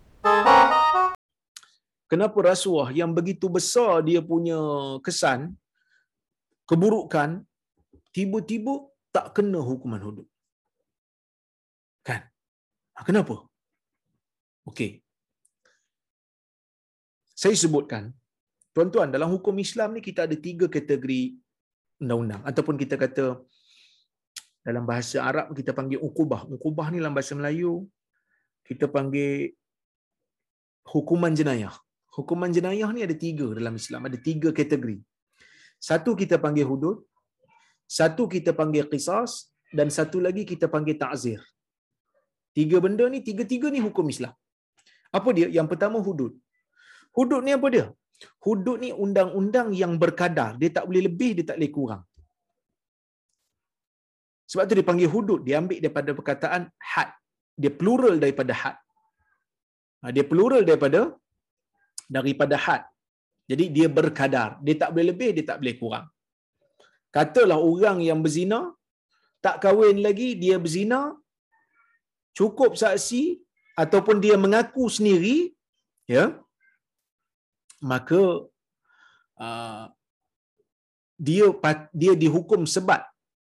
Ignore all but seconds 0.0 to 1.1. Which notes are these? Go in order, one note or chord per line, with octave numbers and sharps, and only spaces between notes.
G#3 G#4 A4 A5
A#3 C4 C#4 B4 F#5 A#5
D#5 A#5
F#4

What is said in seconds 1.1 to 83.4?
kenapa rasuah yang begitu besar dia punya kesan keburukan tiba-tiba tak kena hukuman hudud? Kan? Ha, kenapa? Okey. Saya sebutkan tuan-tuan dalam hukum Islam ni kita ada tiga kategori undang-undang. Ataupun kita kata dalam bahasa Arab kita panggil ukubah. Ukubah ni dalam bahasa Melayu kita panggil hukuman jenayah. Hukuman jenayah ni ada tiga dalam Islam. Ada tiga kategori. Satu kita panggil hudud. Satu kita panggil qisas. Dan satu lagi kita panggil ta'zir. Tiga benda ni, tiga-tiga ni hukum Islam. Apa dia? Yang pertama hudud. Hudud ni apa dia? Hudud ni undang-undang yang berkadar. Dia tak boleh lebih, dia tak boleh kurang. Sebab tu dia panggil hudud, dia ambil daripada perkataan had. Dia plural daripada had. Ha, dia plural daripada daripada had. Jadi dia berkadar. Dia tak boleh lebih, dia tak boleh kurang. Katalah orang yang berzina, tak kahwin lagi, dia berzina, cukup saksi ataupun dia mengaku sendiri, ya, maka uh, dia dia dihukum sebat